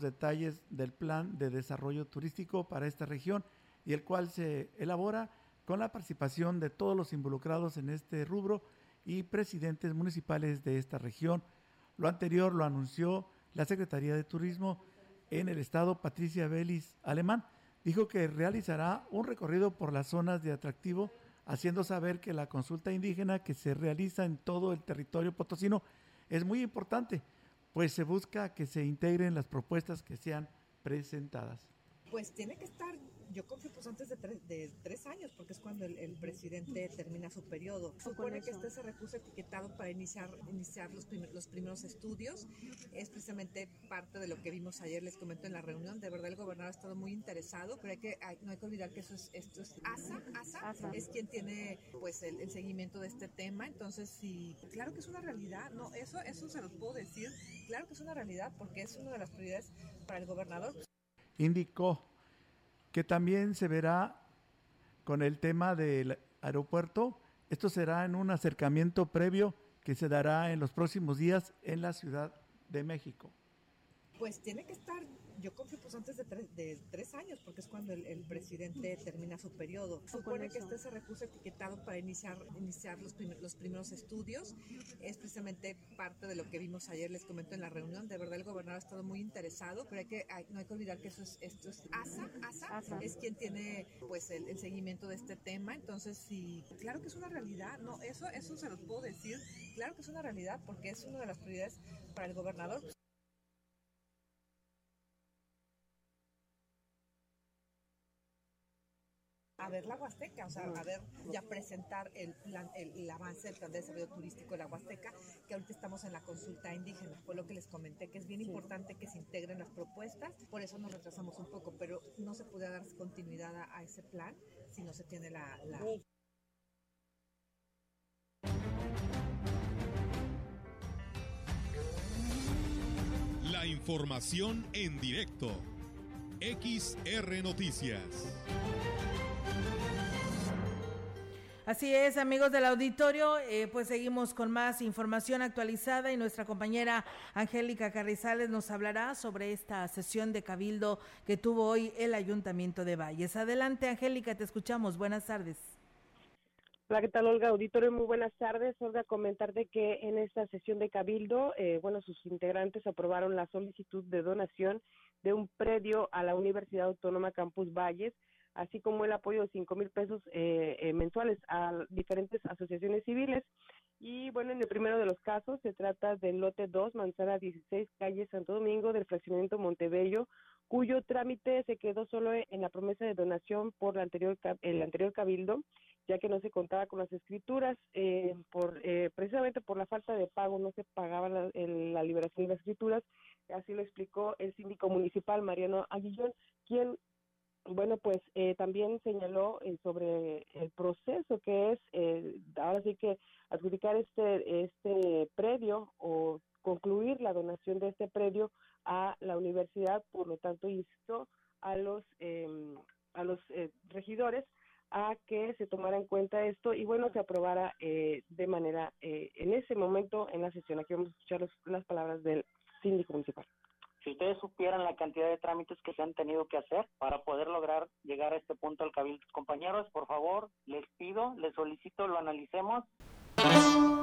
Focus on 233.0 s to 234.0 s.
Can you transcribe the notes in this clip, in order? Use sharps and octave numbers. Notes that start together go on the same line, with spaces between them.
A3
D3
E3
D4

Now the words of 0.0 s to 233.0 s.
detalles del plan de desarrollo turístico para esta región y el cual se elabora con la participación de todos los involucrados en este rubro y presidentes municipales de esta región. Lo anterior lo anunció la Secretaría de Turismo en el estado Patricia Belis Alemán. Dijo que realizará un recorrido por las zonas de atractivo, haciendo saber que la consulta indígena que se realiza en todo el territorio potosino es muy importante, pues se busca que se integren las propuestas que sean presentadas. Pues tiene que estar yo confío pues antes de, de tres años, porque es cuando el, presidente termina su periodo. Supone que este ese recurso etiquetado para iniciar, iniciar los, los primeros estudios. Es precisamente parte de lo que vimos ayer, les comento en la reunión. De verdad el gobernador ha estado muy interesado, pero hay que, no hay que olvidar que eso es, esto es ASA, ASA, es quien tiene pues el, el, seguimiento de este tema. Entonces, sí, claro que es una realidad, no, eso, eso se los puedo decir, claro que es una realidad, porque es una de las prioridades para el gobernador. Indicó que también se verá con el tema del aeropuerto. Esto será en un acercamiento previo que se dará en los próximos días en la Ciudad de México. Pues tiene que estar Yo confío pues antes de, de tres años, porque es cuando el, presidente termina su periodo. Supone que este ese recurso etiquetado para iniciar, iniciar los, los primeros estudios es precisamente parte de lo que vimos ayer, les comento en la reunión. De verdad, el gobernador ha estado muy interesado, pero hay que, no hay que olvidar que eso es, esto es ASA, ASA, es quien tiene pues el, el, seguimiento de este tema. Entonces, sí, claro que es una realidad, no, eso, eso se los puedo decir, claro que es una realidad, porque es una de las prioridades para el gobernador. A ver la Huasteca, o sea, a ver ya presentar el plan, el, avance del plan de desarrollo turístico de la Huasteca, que ahorita estamos en la consulta indígena, fue lo que les comenté, que es bien importante que se integren las propuestas, por eso nos retrasamos un poco, pero no se puede dar continuidad a, ese plan si no se tiene la... la... La información en directo. XR Noticias. Así es, amigos del auditorio, eh, pues seguimos con más información actualizada y nuestra compañera Angélica Carrizales nos hablará sobre esta sesión de cabildo que tuvo hoy el Ayuntamiento de Valles. Adelante, Angélica, te escuchamos. Buenas tardes. Hola, ¿qué tal, Olga? Auditorio, muy buenas tardes. Olga, comentarte que en esta sesión de Cabildo, eh, bueno, sus integrantes aprobaron la solicitud de donación de un predio a la Universidad Autónoma Campus Valles así como el apoyo de cinco mil pesos eh, eh, mensuales a diferentes asociaciones civiles. Y bueno, en el primero de los casos se trata del lote 2, manzana 16, calle Santo Domingo, del fraccionamiento Montebello, cuyo trámite se quedó solo en la promesa de donación por la anterior, el anterior cabildo, ya que no se contaba con las escrituras, eh, por precisamente por la falta de pago no se pagaba la, la liberación de las escrituras, así lo explicó el síndico municipal Mariano Aguillón, quien bueno, pues eh, también señaló eh, sobre el proceso que es, eh, ahora sí que adjudicar este, este predio o concluir la donación de este predio a la universidad, por lo tanto instó a los, em, a los regidores a que se tomara en cuenta esto y bueno, se aprobara de manera, en ese momento en la sesión. Aquí vamos a escuchar las palabras del síndico municipal. Si ustedes supieran la cantidad de trámites que se han tenido que hacer para poder lograr llegar a este punto al cabildo, compañeros, por favor, les pido, les solicito, lo analicemos